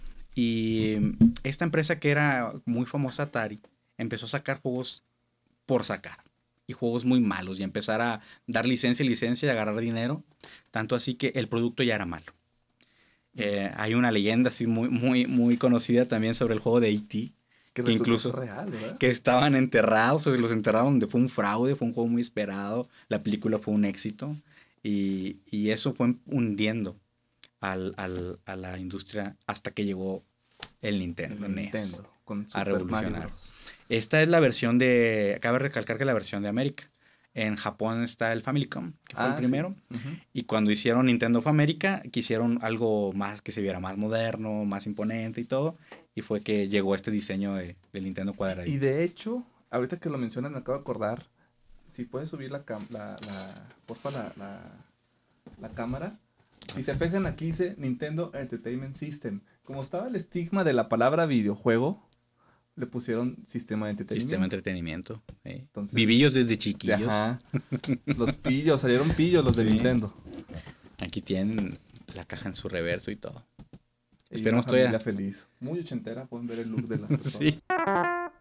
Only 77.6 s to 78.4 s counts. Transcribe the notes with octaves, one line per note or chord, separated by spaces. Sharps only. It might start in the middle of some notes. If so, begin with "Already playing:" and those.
F#4
E4
G3
F3
F4